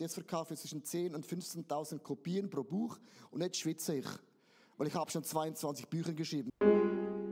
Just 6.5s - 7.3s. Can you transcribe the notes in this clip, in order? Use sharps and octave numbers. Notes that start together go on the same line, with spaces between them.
G3 G#3 C4 F4 G#4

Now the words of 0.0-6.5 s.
Jetzt verkaufe ich zwischen 10.000 und 15.000 Kopien pro Buch und jetzt schwitze ich. Weil ich habe schon 22 Bücher geschrieben.